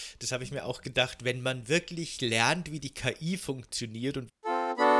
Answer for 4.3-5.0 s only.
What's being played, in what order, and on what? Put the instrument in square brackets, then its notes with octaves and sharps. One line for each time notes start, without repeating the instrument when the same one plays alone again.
[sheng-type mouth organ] C4 F4 A4
B3 D4 F#4 A4 B5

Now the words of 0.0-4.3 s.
Das habe ich mir auch gedacht, wenn man wirklich lernt, wie die KI funktioniert und